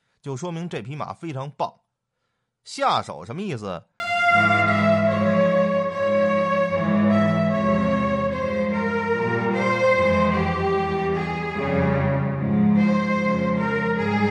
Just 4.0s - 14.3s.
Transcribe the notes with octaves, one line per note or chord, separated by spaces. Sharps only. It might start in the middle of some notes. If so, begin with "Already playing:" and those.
Already playing: F5
G#2 E3 G#3
E5
G#2 F3 G#3 C#5
G#2 F3 G#3 C#5
G#2 E3 G#3
E5
E2 C3 F3 G#3 C#5
G2 F3 G#3 C5
A#4
A#2 G3
C5
F2 E3 G#3
G4
E2 E3 G3
G#4
F2 C#3 G3
G#2 F3 G#3
C5
F2 C#3 F3 G#3
A#4
G#2 G3 G#4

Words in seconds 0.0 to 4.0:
就说明这匹马非常棒。下手什么意思？